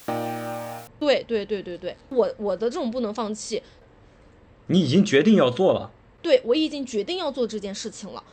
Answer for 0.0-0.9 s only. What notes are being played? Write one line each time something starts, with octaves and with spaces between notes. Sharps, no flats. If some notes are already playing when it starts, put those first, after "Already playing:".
A#2 D#4 D5 G5